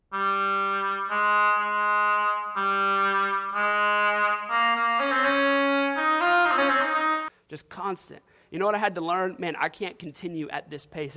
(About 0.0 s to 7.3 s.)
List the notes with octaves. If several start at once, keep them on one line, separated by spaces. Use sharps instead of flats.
G3
G#3
G#3
G3
G#3
A#3
A#3
C#4
C4
C#4
D#4
F4
D#4
C4
C#4
C4
D#4
D#4